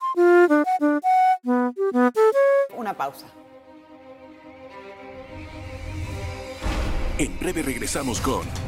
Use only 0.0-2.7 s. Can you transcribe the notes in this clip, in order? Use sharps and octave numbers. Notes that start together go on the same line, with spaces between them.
C6
F4
D4
F#5
D4
F#5
B3
G4
B3
A4
C#5